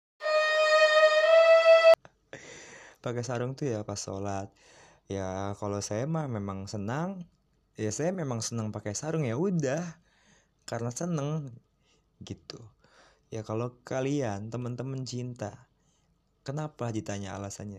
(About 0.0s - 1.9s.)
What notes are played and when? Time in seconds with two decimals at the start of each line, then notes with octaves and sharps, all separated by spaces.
0.24 D#5
1.26 E5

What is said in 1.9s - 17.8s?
Pakai sarung tuh ya pas sholat. Ya kalau saya mah memang senang ya saya memang senang pakai sarung ya udah karena seneng gitu ya kalau kalian teman-teman cinta Kenapa ditanya alasannya?